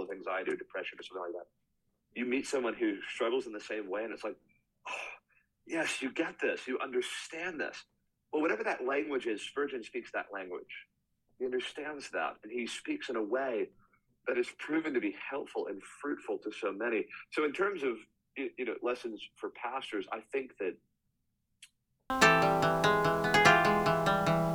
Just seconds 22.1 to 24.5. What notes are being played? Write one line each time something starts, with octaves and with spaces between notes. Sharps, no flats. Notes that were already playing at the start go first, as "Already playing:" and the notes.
Already playing: C4
E3 G4 A4
G3
E3
G#3
E3
B3
G#4
E3 F4 G4
G#3
E3
G3
E3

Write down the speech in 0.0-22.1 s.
of anxiety or depression or something like that, you meet someone who struggles in the same way, and it's like, oh, yes, you get this, you understand this. Well, whatever that language is, Spurgeon speaks that language. He understands that, and he speaks in a way that has proven to be helpful and fruitful to so many. So, in terms of you you know lessons for pastors, I think that